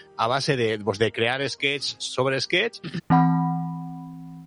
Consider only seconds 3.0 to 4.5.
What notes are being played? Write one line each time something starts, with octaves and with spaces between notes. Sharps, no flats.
E3 C4 F#5 B5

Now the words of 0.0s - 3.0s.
a base de, pues, de crear sketch sobre sketch